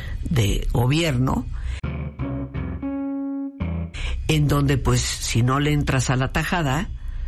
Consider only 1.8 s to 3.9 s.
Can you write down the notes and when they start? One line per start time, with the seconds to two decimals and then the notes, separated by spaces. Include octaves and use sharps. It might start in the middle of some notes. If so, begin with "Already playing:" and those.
1.83 D2 C3 F3
2.19 C2 B2 C#4
2.54 C2 F2 C3
2.82 C#4
3.60 E2 G3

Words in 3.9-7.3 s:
en donde pues si no le entras a la tajada,